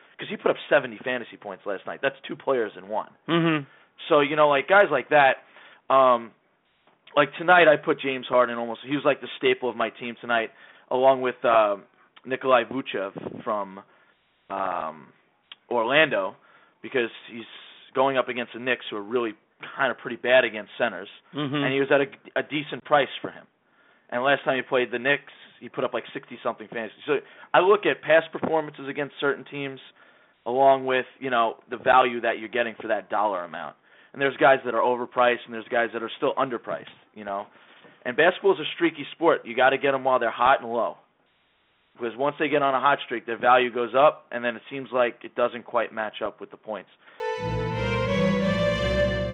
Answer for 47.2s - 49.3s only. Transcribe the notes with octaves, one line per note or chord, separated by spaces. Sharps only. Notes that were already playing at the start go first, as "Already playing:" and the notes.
Already playing: A4 B4
A#1 G#2 E3
C2 A#2 G3 A#4 C5
G#1 G2 E3 G3 B4 C#5
A1 A2 F3 C5 D5
C2 A#2 F#3